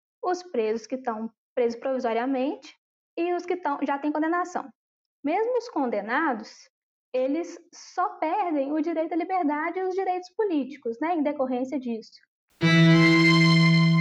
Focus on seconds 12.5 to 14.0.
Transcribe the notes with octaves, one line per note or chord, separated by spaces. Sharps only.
E3 E4 B6
C6